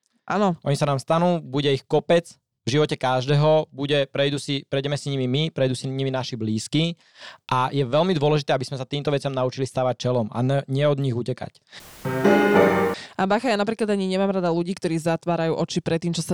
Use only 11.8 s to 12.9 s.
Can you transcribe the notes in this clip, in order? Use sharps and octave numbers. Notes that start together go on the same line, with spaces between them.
C3
F3 G#3 D4
F#1 G2 G4 A#4 D5 C#7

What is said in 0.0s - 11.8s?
Áno. Oni sa nám stanú, bude ich kopec, v živote každého, bude, prejdu si, prejdeme si nimi my, prejdú si nimi naši blízky a je veľmi dôležité, aby sme sa týmto veciam naučili stavať čelom a ne, nie od nich utekať.